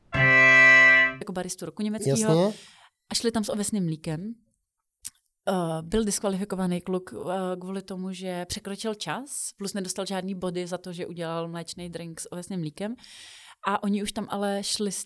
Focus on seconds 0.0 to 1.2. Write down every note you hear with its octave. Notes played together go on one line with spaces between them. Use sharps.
C3 C5 D5 E5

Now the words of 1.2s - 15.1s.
jako baristu roku německého a šli tam s ovesným mlíkem. Uh, byl diskvalifikovaný kluk uh, kvůli tomu, že překročil čas, plus nedostal žádný body za to, že udělal mléčný drink s ovesným mlíkem. A oni už tam ale šli s